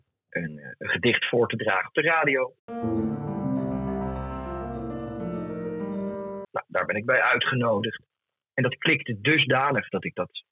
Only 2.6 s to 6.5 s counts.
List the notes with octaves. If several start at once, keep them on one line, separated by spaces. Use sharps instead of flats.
A#3
F2 A2
D3
D3
G3
C3 G3
C2
G3
C2
C3
C3
C4
F3
A#3
A2
D4
A2
F3 A3
D#4
A#4
A#4
G3
G3
G3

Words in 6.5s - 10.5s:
Nou, daar ben ik bij uitgenodigd. En dat klikte dusdanig dat ik dat